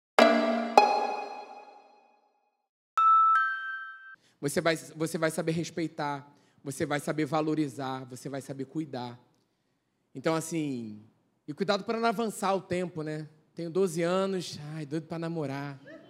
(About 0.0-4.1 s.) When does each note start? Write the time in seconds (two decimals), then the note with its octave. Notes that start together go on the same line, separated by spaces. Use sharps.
0.19 A#3 D4 E5
0.78 G#5
2.97 E6
3.35 G6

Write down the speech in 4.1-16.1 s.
Você vai, você vai saber respeitar, você vai saber valorizar, você vai saber cuidar. Então, assim, e cuidado para não avançar o tempo, né? Tenho 12 anos, ai, doido para namorar.